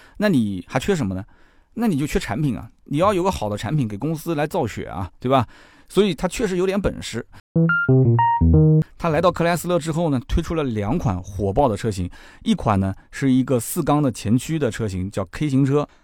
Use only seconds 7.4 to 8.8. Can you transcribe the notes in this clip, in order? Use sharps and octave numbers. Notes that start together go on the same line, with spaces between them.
E3
F6
C3
A#2
A#5
E2
D#3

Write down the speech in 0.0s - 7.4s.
那你还缺什么呢？那你就缺产品啊！你要有个好的产品给公司来造血啊，对吧？所以他确实有点本事。